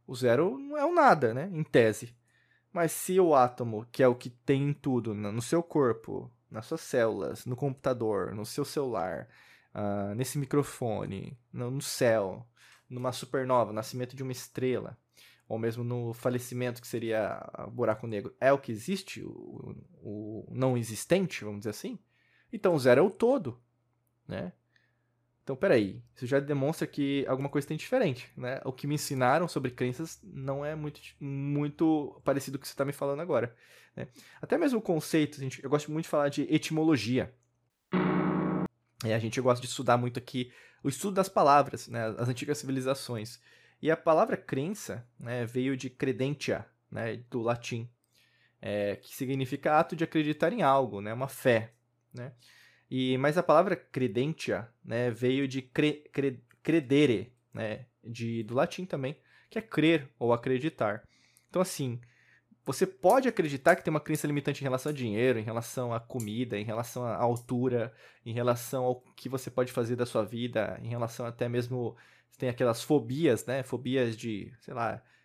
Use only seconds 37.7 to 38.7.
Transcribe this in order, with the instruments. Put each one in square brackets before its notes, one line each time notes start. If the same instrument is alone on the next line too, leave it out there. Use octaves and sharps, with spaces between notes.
[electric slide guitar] F2 D#3 F#3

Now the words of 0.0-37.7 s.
O zero não é o nada, né? Em tese. Mas se o átomo, que é o que tem em tudo, no seu corpo, nas suas células, no computador, no seu celular, uh, nesse microfone, no, no céu, numa supernova, nascimento de uma estrela, ou mesmo no falecimento, que seria o buraco negro, é o que existe, o, o não existente, vamos dizer assim, então o zero é o todo, né? Então, peraí, isso já demonstra que alguma coisa tem diferente, né? O que me ensinaram sobre crenças não é muito, muito parecido com o que você está me falando agora. Né? Até mesmo o conceito, gente, eu gosto muito de falar de etimologia.